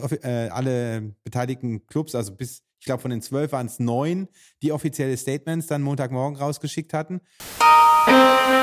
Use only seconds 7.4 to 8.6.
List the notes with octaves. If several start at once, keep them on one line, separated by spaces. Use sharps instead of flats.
A#4 D#5
C4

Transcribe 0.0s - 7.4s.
äh, alle beteiligten Clubs, also bis, ich glaube von den zwölf waren es neun, die offizielle Statements dann Montagmorgen rausgeschickt hatten.